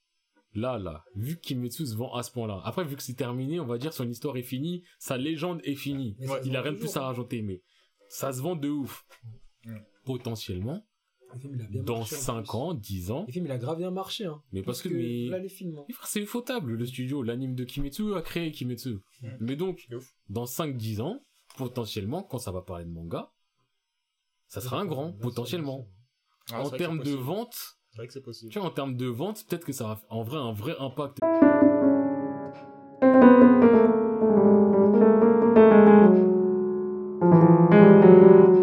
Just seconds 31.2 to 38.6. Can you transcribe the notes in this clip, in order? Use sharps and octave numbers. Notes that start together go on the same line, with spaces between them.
E4
D4
D4
C#4
C4
C4
B3
B3
A#3
A3
A#3
A3
G#3
G3
G#3
G3
G#3
A#3
A3
A#3
A#3
A3
G#3
G#3
F#3
F3
E3
F3
G#3
G3
F#3
G3
F#3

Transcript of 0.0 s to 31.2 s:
Là, là, vu que Kimetsu se vend à ce point-là, après vu que c'est terminé, on va dire son histoire est finie, sa légende est finie. Il a rien de plus à rajouter, mais ça se vend de ouf. Mm. Potentiellement, Le film dans marché. en 5 plus. ans, 10 ans, Le film il a grave bien marché. Hein. mais parce que, mais... là les films. hein. C'est ufotable, le studio, l'anime de Kimetsu a créé Kimetsu. Mais donc, dans 5-10 ans, potentiellement, quand ça va parler de manga, ça sera un grand, potentiellement. Ah, en que termes de vente, C'est vrai que c'est possible. tu vois, en termes de vente, peut-être que ça va en vrai un vrai impact